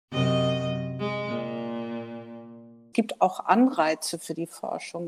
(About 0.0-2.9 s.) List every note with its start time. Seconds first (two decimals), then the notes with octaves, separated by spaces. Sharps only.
0.11 F#2 C3 D#5
0.99 G#3
1.27 A#2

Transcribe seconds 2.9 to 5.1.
gibt auch Anreize für die Forschung,